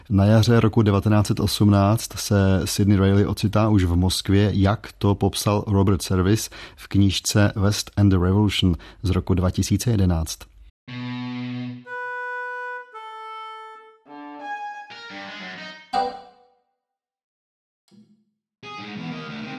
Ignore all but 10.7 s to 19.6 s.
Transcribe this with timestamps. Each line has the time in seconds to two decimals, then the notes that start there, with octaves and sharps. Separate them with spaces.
10.89 B2
11.86 B4
12.93 A4
14.07 D3
14.42 G#5
14.92 A#4
15.11 G2
15.29 G#3
15.40 F#2
15.59 D#4
15.93 B4 D5 D#5 F#5 G5 C6
18.63 G#4
18.79 G#2
18.97 E2 E3
19.11 A#3 D#5
19.27 D2
19.42 D#3 C4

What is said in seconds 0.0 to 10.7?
Na jaře roku 1918 se Sidney Reilly ocitá už v Moskvě, jak to popsal Robert Service v knížce West and the Revolution z roku 2011.